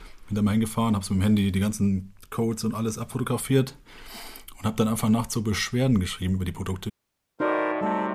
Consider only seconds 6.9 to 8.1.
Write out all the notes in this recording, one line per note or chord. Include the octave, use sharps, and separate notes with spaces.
A2 D#4 F#4 A#4 C5 D5
A2 C3 G3 A3 A4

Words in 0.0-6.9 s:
Bin da mal hingefahren, habe so mit dem Handy die ganzen Codes und alles abfotografiert und habe dann einfach nachts so Beschwerden geschrieben über die Produkte.